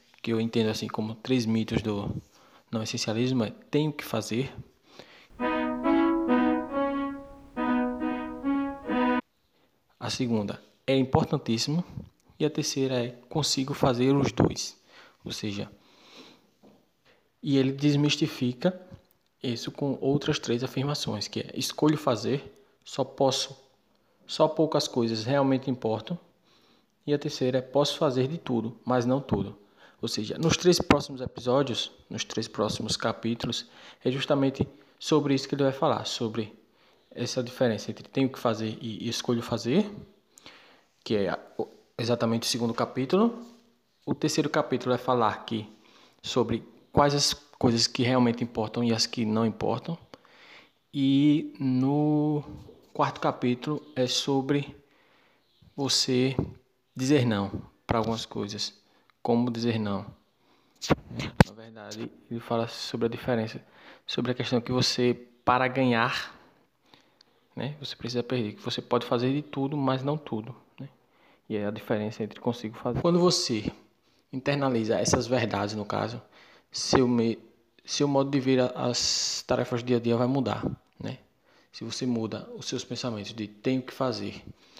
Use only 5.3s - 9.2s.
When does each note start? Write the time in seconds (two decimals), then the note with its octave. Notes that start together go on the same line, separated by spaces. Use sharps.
5.41 B3 D#4
5.84 C#4 E4
6.28 B3 D#4
6.71 C#4
7.57 B3 D#4
8.00 B3 D#4
8.44 C#4
8.87 B3 D#4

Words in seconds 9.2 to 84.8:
a segunda é importantíssimo e a terceira é consigo fazer os dois. Ou seja, e ele desmistifica isso com outras três afirmações, que é escolho fazer, só posso, só poucas coisas realmente importam. E a terceira é posso fazer de tudo, mas não tudo. Ou seja, nos três próximos episódios, nos três próximos capítulos, é justamente sobre isso que ele vai falar, sobre essa diferença entre tenho que fazer e escolho fazer, que é exatamente o segundo capítulo. O terceiro capítulo vai falar aqui sobre quais as coisas que realmente importam e as que não importam. E no quarto capítulo é sobre você dizer não para algumas coisas como dizer não. Na verdade, ele fala sobre a diferença, sobre a questão que você, para ganhar, né, você precisa perder, que você pode fazer de tudo, mas não tudo. Né? E é a diferença entre consigo fazer. Quando você internaliza essas verdades, no caso, seu, me, seu modo de ver as tarefas do dia a dia vai mudar. Né? Se você muda os seus pensamentos de tenho que fazer,